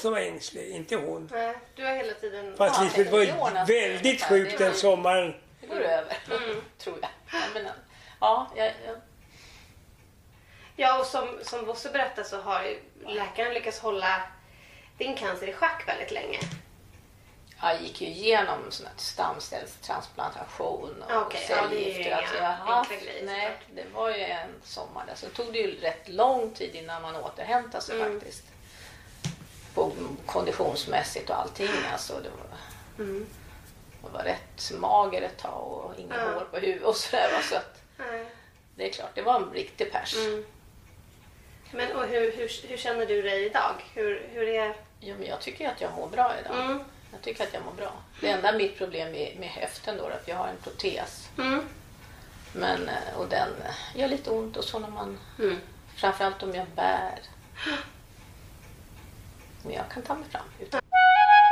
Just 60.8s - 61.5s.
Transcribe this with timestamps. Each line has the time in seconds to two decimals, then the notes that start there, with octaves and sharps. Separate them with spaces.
60.93 F#5
61.16 G#5
61.28 G#5